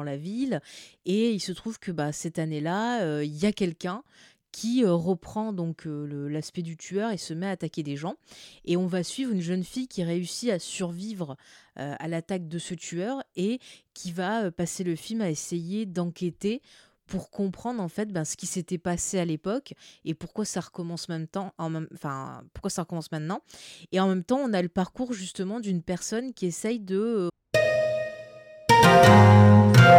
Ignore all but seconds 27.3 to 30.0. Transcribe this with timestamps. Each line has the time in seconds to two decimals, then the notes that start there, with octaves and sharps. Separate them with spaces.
27.54 D#5
28.69 A#4
28.83 F3 G4
29.03 G#2 G#3 F#4
29.74 B2 F3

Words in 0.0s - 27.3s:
la ville, et il se trouve que bah cette année-là, euh, il y a quelqu'un qui euh, reprend donc euh, l'aspect du tueur et se met à attaquer des gens. Et on va suivre une jeune fille qui réussit à survivre euh, à l'attaque de ce tueur et qui va passer le film à essayer d'enquêter pour comprendre en fait ben, ce qui s'était passé à l'époque et pourquoi ça recommence même temps, en même, enfin pourquoi ça recommence maintenant. Et en même temps, on a le parcours justement d'une personne qui essaye de euh,